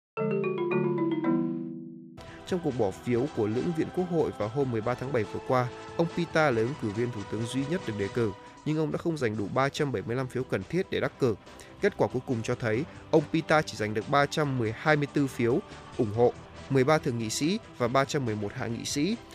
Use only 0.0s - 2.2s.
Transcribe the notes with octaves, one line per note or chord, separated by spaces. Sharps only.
D3 F3 G#3 A4
G4
F#4
F4
D3 F#3 A3 F#4
F4
E4
D#4
E3 G3 B3 E4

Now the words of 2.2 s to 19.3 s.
Trong cuộc bỏ phiếu của lưỡng viện quốc hội vào hôm 13 tháng 7 vừa qua, ông Pita là ứng cử viên thủ tướng duy nhất được đề cử, nhưng ông đã không giành đủ 375 phiếu cần thiết để đắc cử. Kết quả cuối cùng cho thấy ông Pita chỉ giành được 324 phiếu ủng hộ, 13 thượng nghị sĩ và 311 hạ nghị sĩ.